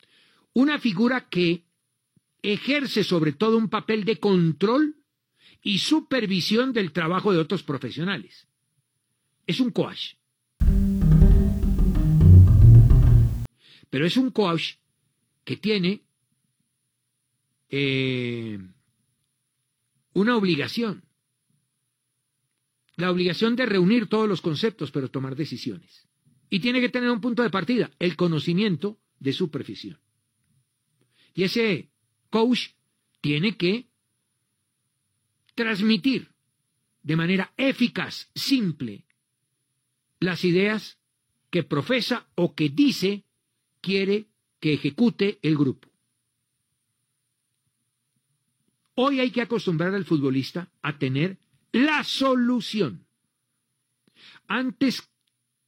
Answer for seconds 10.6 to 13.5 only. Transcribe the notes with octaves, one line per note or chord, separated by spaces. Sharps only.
A3
G3
D#3
F#3
G3
A3
G3
F#3
D#3
F#2
G2
A2
A#2
C3
C3
C3
A#2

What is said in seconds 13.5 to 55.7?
pero es un coach que tiene eh, una obligación, la obligación de reunir todos los conceptos, pero tomar decisiones. Y tiene que tener un punto de partida, el conocimiento de su profesión. Y ese coach tiene que transmitir de manera eficaz, simple, las ideas que profesa o que dice quiere que ejecute el grupo. Hoy hay que acostumbrar al futbolista a tener la solución antes